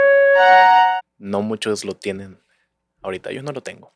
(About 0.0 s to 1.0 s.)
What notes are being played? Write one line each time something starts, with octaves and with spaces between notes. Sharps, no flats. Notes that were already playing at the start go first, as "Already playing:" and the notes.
Already playing: C#5
F#5 A#5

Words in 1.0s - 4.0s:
no muchos lo tienen. Ahorita yo no lo tengo.